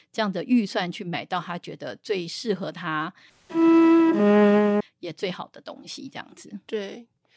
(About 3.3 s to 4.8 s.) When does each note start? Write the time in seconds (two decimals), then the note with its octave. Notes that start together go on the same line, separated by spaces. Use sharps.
3.54 E4
4.15 G#3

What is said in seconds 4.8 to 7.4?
也最好的东西？这样子，对。